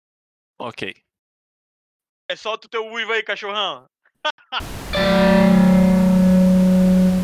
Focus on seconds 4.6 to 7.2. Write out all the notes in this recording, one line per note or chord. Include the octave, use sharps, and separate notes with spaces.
F#3 D5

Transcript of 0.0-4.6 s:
Ok. É só tu ter o uivo aí, cachorrão.